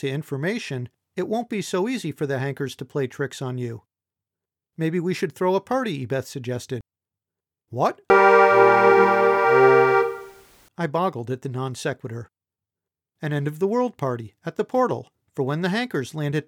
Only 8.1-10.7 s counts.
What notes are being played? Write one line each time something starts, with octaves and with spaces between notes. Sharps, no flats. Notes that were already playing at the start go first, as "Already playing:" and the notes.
Already playing: G3 G4 A#4
A#2
G3
C3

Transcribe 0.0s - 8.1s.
to information, it won't be so easy for the hankers to play tricks on you. Maybe we should throw a party, Ebeth suggested. What?